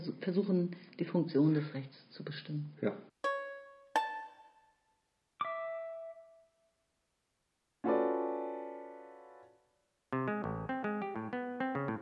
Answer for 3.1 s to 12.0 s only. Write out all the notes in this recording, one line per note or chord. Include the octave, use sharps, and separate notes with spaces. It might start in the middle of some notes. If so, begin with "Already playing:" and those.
C#5
A5
E5 D6
C#4 F4 F#4 A4 B4 D5
C3
G#3
A1
C4
G#3
G4
A2
B3
C4
C#3
A2